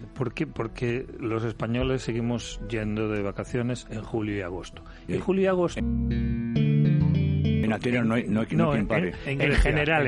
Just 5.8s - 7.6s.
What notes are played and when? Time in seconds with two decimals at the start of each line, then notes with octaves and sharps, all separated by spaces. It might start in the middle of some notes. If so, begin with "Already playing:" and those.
Already playing: C2 A#3
6.10 A#2
6.55 D3 A3
6.85 F3
7.00 F2
7.14 G3
7.44 A3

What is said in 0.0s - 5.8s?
¿por qué? Porque los españoles seguimos yendo de vacaciones en julio y agosto. En Eh, julio y agosto.